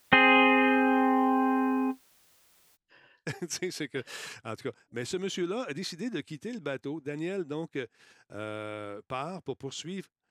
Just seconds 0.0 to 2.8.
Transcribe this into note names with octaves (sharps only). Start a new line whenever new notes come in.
C4 G#4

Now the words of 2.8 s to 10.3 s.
c'est que, en tout cas, mais ce monsieur-là a décidé de quitter le bateau. Daniel, donc, euh, part pour poursuivre